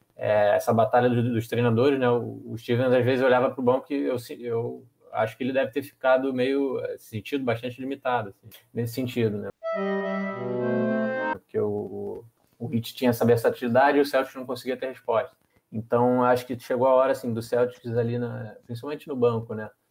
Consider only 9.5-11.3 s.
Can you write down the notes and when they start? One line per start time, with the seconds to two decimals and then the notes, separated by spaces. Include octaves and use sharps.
9.64 E5
9.75 G3 D#5
10.03 G3 E5
10.32 B2
10.59 A3 C5
10.87 C4
11.16 D#4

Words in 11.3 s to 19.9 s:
Porque o, o Hit tinha essa versatilidade e o Celtics não conseguia ter resposta. Então, acho que chegou a hora, assim, do Celtics ali, na, principalmente no banco, né?